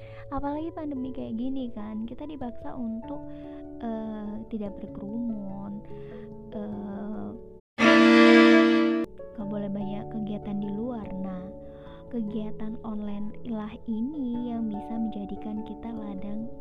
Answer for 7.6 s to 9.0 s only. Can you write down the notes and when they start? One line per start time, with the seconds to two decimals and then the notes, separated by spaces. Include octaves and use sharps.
7.78 A#3 D4 E4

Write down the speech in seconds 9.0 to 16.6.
gak boleh banyak kegiatan di luar. Nah kegiatan online lah ini yang bisa menjadikan kita ladang